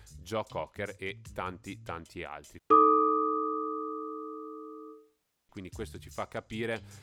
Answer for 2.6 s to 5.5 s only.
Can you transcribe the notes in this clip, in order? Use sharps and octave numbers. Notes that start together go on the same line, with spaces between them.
D#4 A4 D6 D#6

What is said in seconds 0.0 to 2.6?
Joe Cocker e tanti tanti altri.